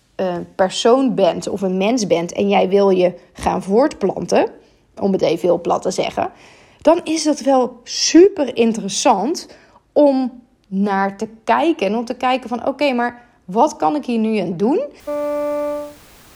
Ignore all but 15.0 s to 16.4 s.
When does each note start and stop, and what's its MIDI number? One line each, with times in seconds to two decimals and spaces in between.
15.07 15.91 62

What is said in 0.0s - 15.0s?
uh, persoon bent of een mens bent en jij wil je gaan voortplanten, om het even heel plat te zeggen, dan is dat wel super interessant om naar te kijken. En om te kijken van oké, maar wat kan ik hier nu aan doen,